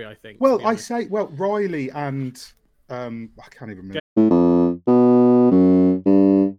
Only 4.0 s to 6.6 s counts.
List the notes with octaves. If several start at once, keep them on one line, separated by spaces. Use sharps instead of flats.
A2
F2
B2
F#2
G2